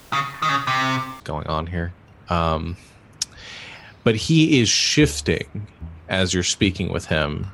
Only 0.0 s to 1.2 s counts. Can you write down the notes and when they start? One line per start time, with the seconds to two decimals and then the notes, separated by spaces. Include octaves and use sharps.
0.13 C#3
0.42 D#3
0.49 C#3
0.67 C3